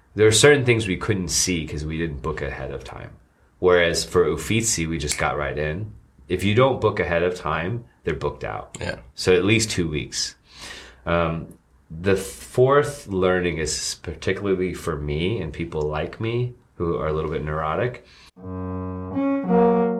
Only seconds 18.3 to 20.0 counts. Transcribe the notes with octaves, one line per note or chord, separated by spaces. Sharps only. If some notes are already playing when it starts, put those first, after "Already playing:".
F#2
C#4
F#3 A#3